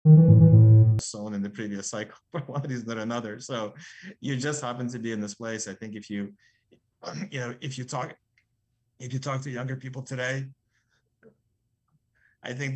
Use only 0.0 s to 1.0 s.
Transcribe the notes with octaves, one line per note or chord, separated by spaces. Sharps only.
D#3
E3
A2
E3
A2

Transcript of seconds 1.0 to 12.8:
sown in the previous cycle for one these not another. So you just happen to be in this place. I think if you, you know, if you talk, if you talk to younger people today, I think